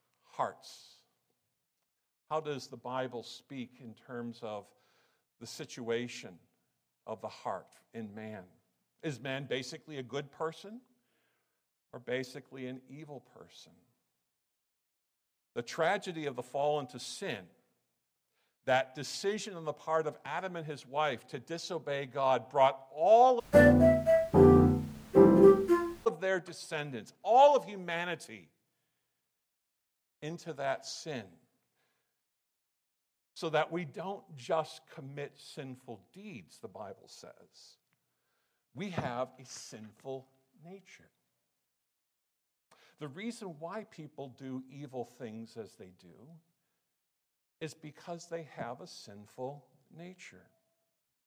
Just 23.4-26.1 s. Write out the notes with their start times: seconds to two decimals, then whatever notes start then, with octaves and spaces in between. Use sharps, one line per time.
23.53 F1 F2 D3 F3 B3 D5
23.80 E5
24.06 E5
24.33 F1 F2 D3 F3 B3 G4
25.14 F1 F2 E3 G3 C4 G4
25.36 F4
25.41 G4
25.69 F4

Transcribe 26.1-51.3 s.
of their descendants, all of humanity, into that sin. So that we don't just commit sinful deeds, the Bible says. We have a sinful nature. The reason why people do evil things as they do is because they have a sinful nature.